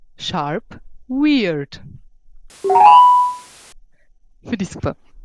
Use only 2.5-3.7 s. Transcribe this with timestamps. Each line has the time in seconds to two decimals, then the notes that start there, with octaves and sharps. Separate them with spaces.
2.64 G4
2.70 F#5
2.75 A#5
2.80 G#5
2.86 B5